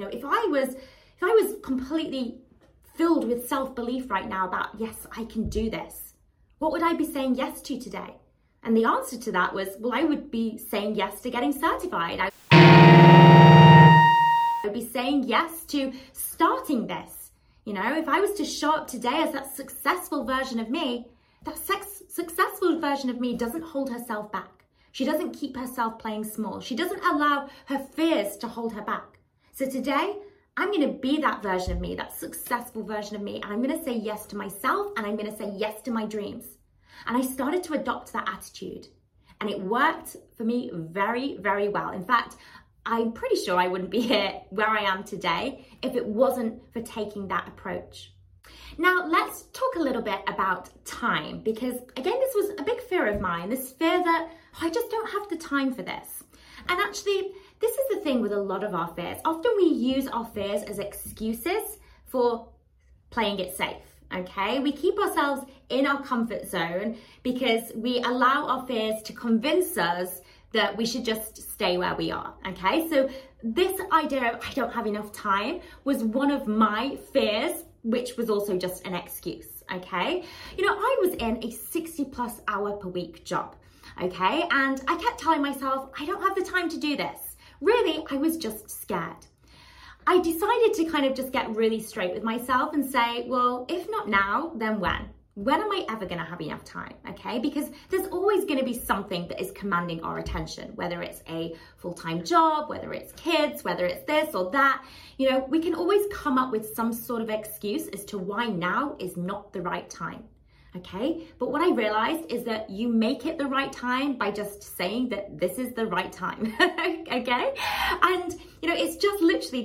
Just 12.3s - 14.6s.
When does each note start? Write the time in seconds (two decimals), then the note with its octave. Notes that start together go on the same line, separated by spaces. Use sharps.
12.53 D#3 F3 A#5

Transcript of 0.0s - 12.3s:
know, if I was, if I was completely filled with self belief right now about yes, I can do this, what would I be saying yes to today? And the answer to that was, well, I would be saying yes to getting certified. I